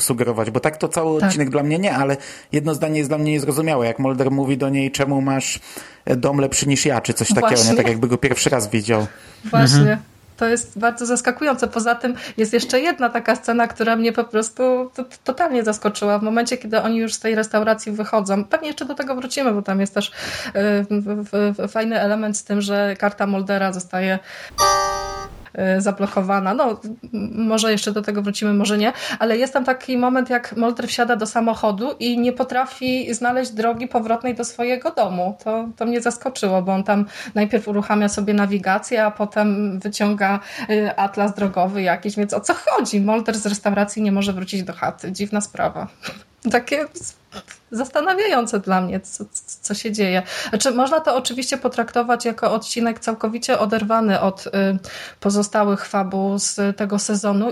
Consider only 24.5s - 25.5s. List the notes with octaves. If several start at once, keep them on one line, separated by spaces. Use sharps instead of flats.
G4 G#4 D5 A#5 D6